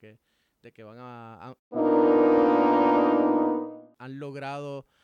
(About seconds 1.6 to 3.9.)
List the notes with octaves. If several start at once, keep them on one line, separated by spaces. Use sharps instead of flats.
A#2 A#3 B3 D4 D#4